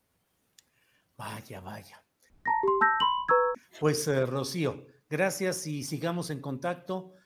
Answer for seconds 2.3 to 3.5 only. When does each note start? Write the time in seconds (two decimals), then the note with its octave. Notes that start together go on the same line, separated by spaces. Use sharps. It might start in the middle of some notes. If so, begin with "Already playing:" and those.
2.46 A5 A#5 A#6
2.63 G4 C6
2.81 A5 E6 G6 A#6
3.00 B5 C6 F#7
3.29 B4 A#5 C#6 E6 G#6